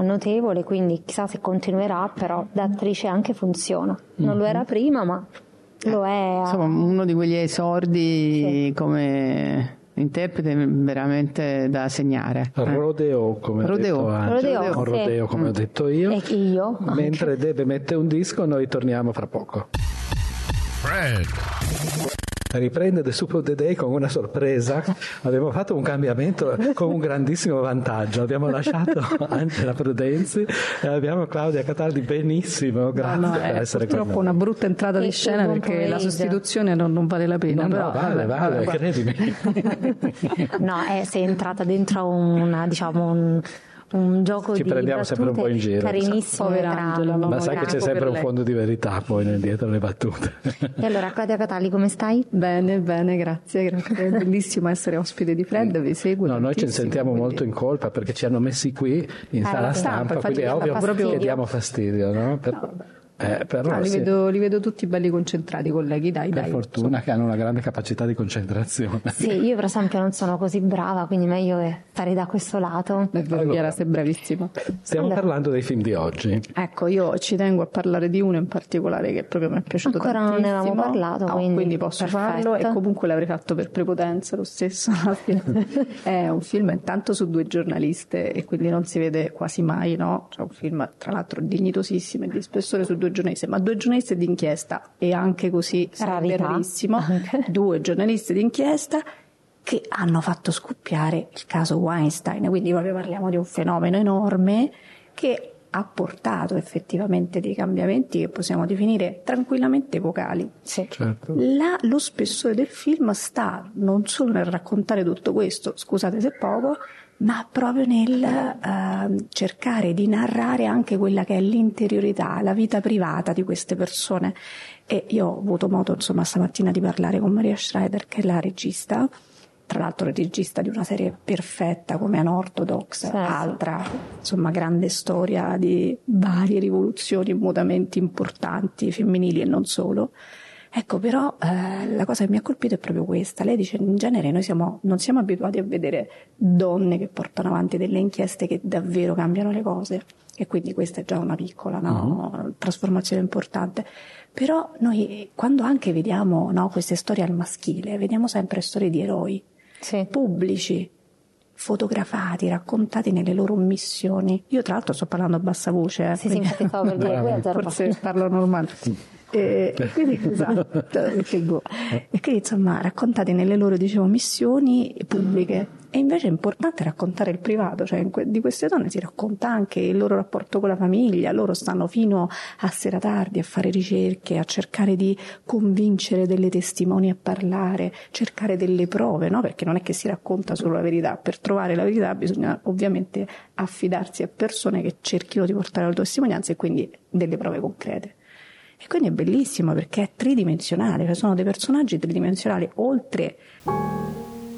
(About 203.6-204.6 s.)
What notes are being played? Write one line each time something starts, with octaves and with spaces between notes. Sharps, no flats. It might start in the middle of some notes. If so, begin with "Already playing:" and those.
D#1 G3 A3 G4 G#5 C#6
A#3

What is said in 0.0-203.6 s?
notevole quindi chissà se continuerà però da attrice anche funziona non mm-hmm. lo era prima ma lo è insomma uno di quegli esordi sì. come interprete veramente da segnare. Rodeo, come rodeo. ho detto Rodeo, rodeo, rodeo come ho detto io. E io. Mentre Debe mette un disco, noi torniamo fra poco. Fred. Riprende The Soup of the Day con una sorpresa. Abbiamo fatto un cambiamento con un grandissimo vantaggio. Abbiamo lasciato Angela Prudenzi e abbiamo Claudia Cataldi benissimo. Grazie no, no, per è essere purtroppo con una brutta entrata di scena perché la sostituzione non, non vale la pena. No, però, no, vale, vale, vabbè. credimi. no è, sei entrata dentro una diciamo un, un gioco Ci di prendiamo sempre un po' in battute giro, carinissimo Angela, no? Ma sai che c'è Bravo sempre un fondo di verità poi nel- dietro le battute. e allora Claudia Catali come stai? Bene, bene, grazie, grazie. È bellissimo essere ospite di Fred, vi seguo. No, noi ci sentiamo quindi- molto in colpa perché ci hanno messi qui in Eh, sala la stampa, stampa, quindi è ovvio fastidio. che diamo fastidio, no? Per- eh, però Ah, li, sì, vedo, li vedo tutti belli concentrati, colleghi, dai, per dai. fortuna che hanno una grande capacità di concentrazione. Sì, io per esempio non sono così brava, quindi meglio stare da questo lato. È vero, Allora. Chiara, sei bravissima. Stiamo Allora. parlando dei film di oggi. Ecco, io ci tengo a parlare di uno in particolare che proprio mi è piaciuto Ancora non ne tantissimo. avevamo parlato, No, quindi posso perfetto. farlo e comunque l'avrei fatto per prepotenza lo stesso. è un film intanto su due giornaliste e quindi non si vede quasi mai, no? Cioè un film tra l'altro dignitosissimo e di spessore su due giornaliste, ma due giornaliste d'inchiesta e anche così. Anche. Due giornalisti d'inchiesta che hanno fatto scoppiare il caso Weinstein, quindi proprio parliamo di un fenomeno enorme che ha portato effettivamente dei cambiamenti che possiamo definire tranquillamente vocali. Certo. La- lo spessore del film sta non solo nel raccontare tutto questo, scusate se poco, ma proprio nel ehm, cercare di narrare anche quella che è l'interiorità, la vita privata di queste persone. E io ho avuto modo, insomma, stamattina di parlare con Maria Schreider, che è la regista, tra l'altro la regista di una serie perfetta come Unorthodox, Certo. altra insomma grande storia di varie rivoluzioni e mutamenti importanti femminili e non solo. Ecco, però eh, la cosa che mi ha colpito è proprio questa. Lei dice in genere noi siamo, non siamo abituati a vedere donne che portano avanti delle inchieste che davvero cambiano le cose. E quindi questa è già una piccola no, trasformazione importante. Però noi quando anche vediamo no, queste storie al maschile, vediamo sempre storie di eroi Sì. pubblici, fotografati, raccontati nelle loro missioni. Io tra l'altro sto parlando a bassa voce. eh, Sì, sì, infatti per dire, Forse parlo normale. E, e quindi, esatto, e quindi insomma raccontati nelle loro dicevo, missioni pubbliche. E invece è importante raccontare il privato cioè di queste donne si racconta anche il loro rapporto con la famiglia. Loro stanno fino a sera tardi a fare ricerche a cercare di convincere delle testimoni a parlare cercare delle prove no? perché non è che si racconta solo la verità. Per trovare la verità bisogna ovviamente affidarsi a persone che cerchino di portare la testimonianza e quindi delle prove concrete e quindi è bellissimo perché è tridimensionale, cioè sono dei personaggi tridimensionali oltre